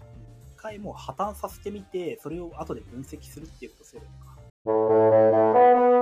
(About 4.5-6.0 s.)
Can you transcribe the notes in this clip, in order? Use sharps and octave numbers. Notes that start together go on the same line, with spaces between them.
A2
A2
A2
A2
B3
B3